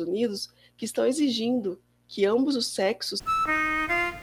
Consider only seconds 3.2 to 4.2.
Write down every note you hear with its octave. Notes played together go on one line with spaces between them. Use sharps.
E6
D#4
F4